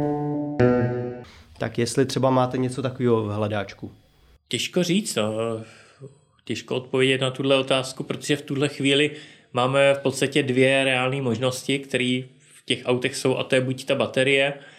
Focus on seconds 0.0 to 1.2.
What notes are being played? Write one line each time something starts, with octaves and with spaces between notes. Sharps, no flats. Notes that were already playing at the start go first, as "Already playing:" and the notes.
Already playing: D3
B2